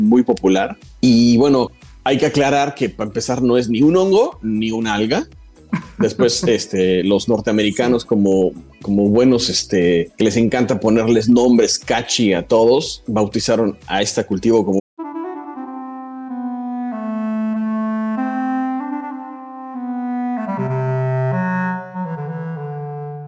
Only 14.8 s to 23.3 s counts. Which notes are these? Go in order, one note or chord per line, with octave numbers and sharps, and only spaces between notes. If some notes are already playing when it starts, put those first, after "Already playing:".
E4
D4
E4
F#4
D4
D4
C4
C4
B3
A3
A3
C4
D4
D4
D4
C4
B3
A3
G3
C3
C3
F#3
F#3
E3
D3
E3
D3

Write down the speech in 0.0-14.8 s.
muy popular. Y bueno, hay que aclarar que para empezar no es ni un hongo ni una alga. Después, este, los norteamericanos como, como buenos, este, que les encanta ponerles nombres catchy a todos, bautizaron a este cultivo como